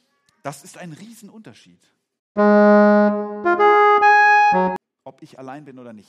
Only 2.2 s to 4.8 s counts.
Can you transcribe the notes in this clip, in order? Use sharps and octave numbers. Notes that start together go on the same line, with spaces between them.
G#3
F4
G#4
G#5
F#3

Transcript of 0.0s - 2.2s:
das ist ein Riesenunterschied,